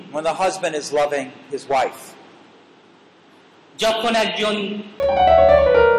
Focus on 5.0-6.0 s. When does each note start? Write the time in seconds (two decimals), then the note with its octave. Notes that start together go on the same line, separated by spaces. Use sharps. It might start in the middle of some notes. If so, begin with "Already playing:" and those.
Already playing: C#5
5.09 G5
5.17 F#5
5.27 E5
5.38 C#5
5.49 D5
5.58 C#5
5.66 B4
5.74 A#4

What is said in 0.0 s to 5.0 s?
When the husband is loving his wife, যখন একজন